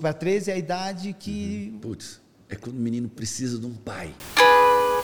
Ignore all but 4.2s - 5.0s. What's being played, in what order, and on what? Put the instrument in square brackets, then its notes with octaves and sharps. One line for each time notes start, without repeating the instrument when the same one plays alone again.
[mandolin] D4 G#4 B4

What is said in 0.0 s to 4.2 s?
para 13 é a idade que. Uhum. Putz, é quando o menino precisa de um pai,